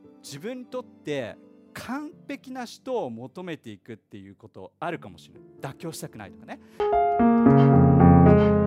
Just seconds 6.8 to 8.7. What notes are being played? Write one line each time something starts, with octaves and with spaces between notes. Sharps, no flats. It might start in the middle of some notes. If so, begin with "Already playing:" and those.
Already playing: G#4
F5
A#3
C#3
F2
F2
G#3